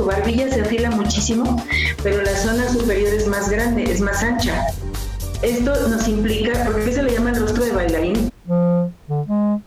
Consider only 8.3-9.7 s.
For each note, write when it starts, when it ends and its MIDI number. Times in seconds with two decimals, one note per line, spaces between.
8.47 8.84 53
9.09 9.21 50
9.27 9.54 56